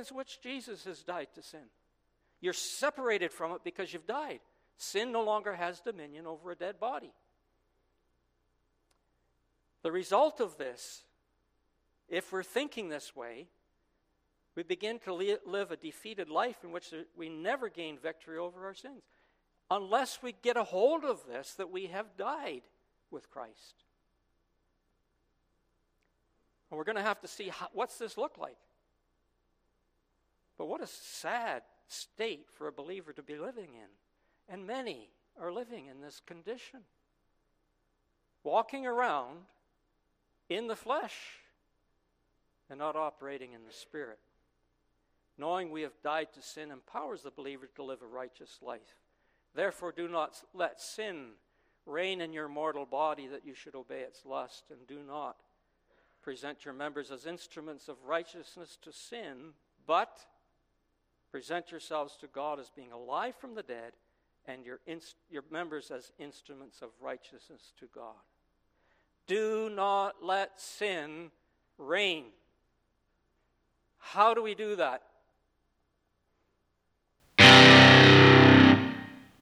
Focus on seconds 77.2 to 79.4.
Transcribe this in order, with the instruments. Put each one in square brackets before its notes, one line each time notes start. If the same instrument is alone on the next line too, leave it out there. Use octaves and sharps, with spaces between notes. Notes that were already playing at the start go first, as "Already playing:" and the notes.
[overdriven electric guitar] G2 C3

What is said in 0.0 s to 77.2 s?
which Jesus has died to sin. You're separated from it because you've died. Sin no longer has dominion over a dead body. The result of this, if we're thinking this way, we begin to live a defeated life in which we never gain victory over our sins unless we get a hold of this that we have died with Christ. And we're going to have to see how, what's this look like. But what a sad state for a believer to be living in. And many are living in this condition. Walking around in the flesh and not operating in the spirit. Knowing we have died to sin empowers the believer to live a righteous life. Therefore, do not let sin reign in your mortal body that you should obey its lust, and do not present your members as instruments of righteousness to sin, but present yourselves to God as being alive from the dead, and your, inst- your members as instruments of righteousness to God. Do not let sin reign. How do we do that?